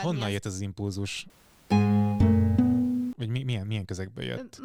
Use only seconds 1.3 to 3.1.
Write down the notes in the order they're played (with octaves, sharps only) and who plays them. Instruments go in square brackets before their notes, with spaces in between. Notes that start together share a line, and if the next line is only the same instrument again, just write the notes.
[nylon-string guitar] G#2 G#3 G#5
[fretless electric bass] F#2 A3 [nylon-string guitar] A#2
[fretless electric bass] B3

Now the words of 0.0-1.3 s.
Ez honnan jött ez az impulzus?